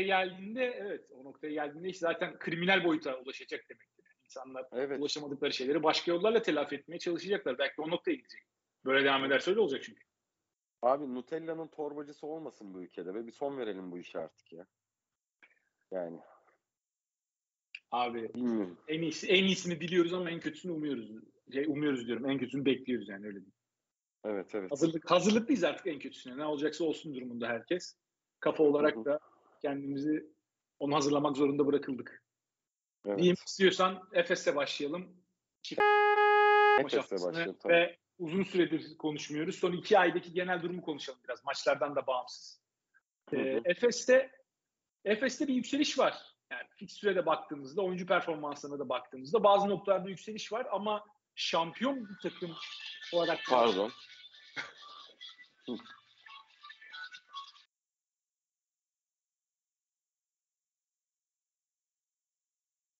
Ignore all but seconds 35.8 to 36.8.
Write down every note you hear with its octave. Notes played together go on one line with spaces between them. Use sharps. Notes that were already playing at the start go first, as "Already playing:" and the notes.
Already playing: G#4
G#4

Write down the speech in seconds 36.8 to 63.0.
Efes'le maç haftasını ve uzun süredir konuşmuyoruz. Son iki aydaki genel durumu konuşalım biraz. Maçlardan da bağımsız. Hı hı. Ee, Efes'te Efes'te bir yükseliş var. Yani fikstüre baktığımızda, oyuncu performanslarına da baktığımızda bazı noktalarda yükseliş var ama şampiyon bir takım olarak Pardon.